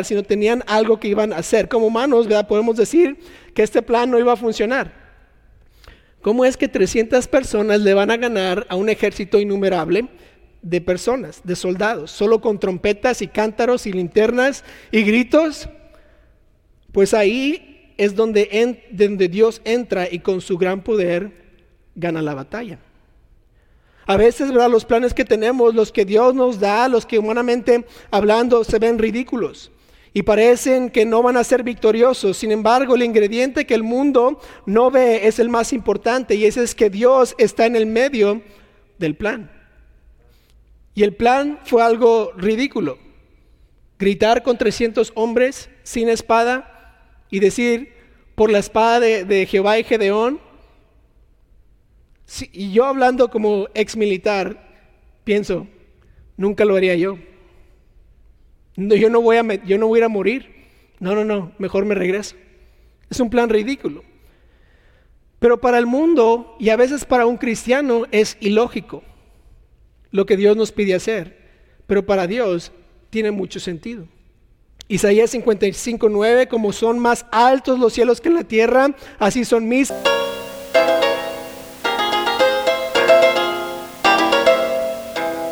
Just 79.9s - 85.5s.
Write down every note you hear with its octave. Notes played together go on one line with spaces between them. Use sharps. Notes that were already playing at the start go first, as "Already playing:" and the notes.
Already playing: C3 G3
A#4 C#5
C3 E3 G#3 C5 E5
C5 E5
A#4 C#5
G3 A#3 G4 A#4
C#3
F4 G#4
F4 G#4
G4 A#4
G#4 C5
C5 E5
C3 F3 A#3 A#4 C#5
C5 E5
C5 E5
F4 G#4
C#3 G3 A#3 E4 G4
E4 G4
A#4 C#5
C5 E5
C3 E3 G#3